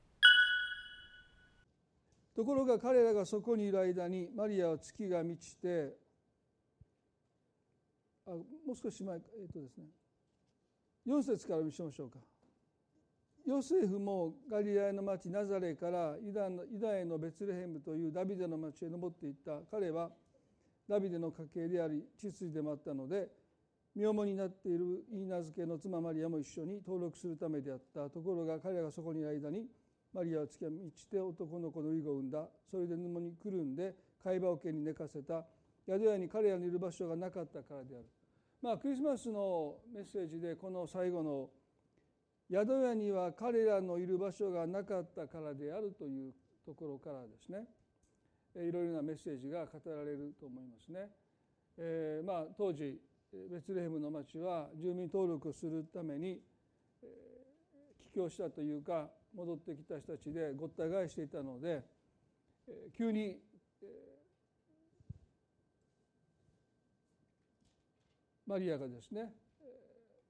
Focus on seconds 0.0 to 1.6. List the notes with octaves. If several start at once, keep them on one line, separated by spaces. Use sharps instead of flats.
F#6 G#6